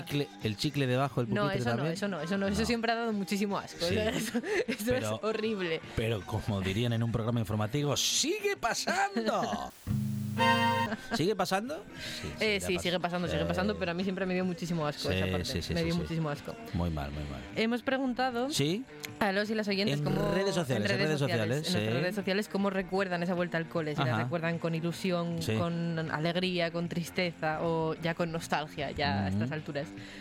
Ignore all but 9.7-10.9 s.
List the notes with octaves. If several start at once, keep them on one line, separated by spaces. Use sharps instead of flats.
G#2 C3
A#3 C5 A#5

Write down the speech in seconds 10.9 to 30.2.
¿Sigue pasgue Sí, Eh, sí, pas- sigue pasando, sigue Eh, pasando, pero a mí siempre me dio muchísimo asco Sí, esa parte. me dio muchísimo asco. Muy mal, muy mal. Hemos preguntado a los y las oyentes En redes sociales, en redes, sociales, en redes sociales cómo recuerdan esa vuelta al cole, si la Ajá. recuerdan con ilusión, con alegría, con tristeza o ya con nostalgia, ya a estas alturas.